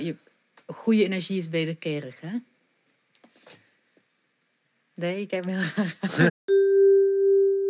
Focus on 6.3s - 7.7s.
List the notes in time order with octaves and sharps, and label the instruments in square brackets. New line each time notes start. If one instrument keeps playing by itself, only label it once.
[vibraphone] G4